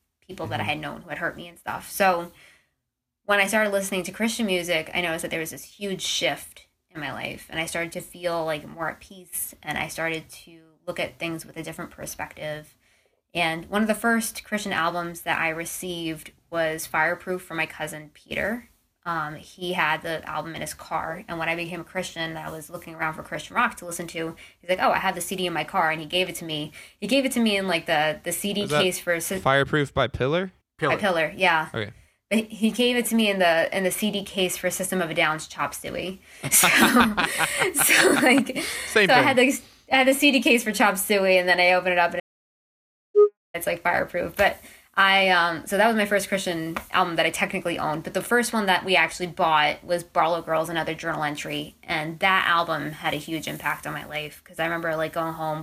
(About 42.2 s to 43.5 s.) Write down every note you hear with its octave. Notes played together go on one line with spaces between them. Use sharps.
G#4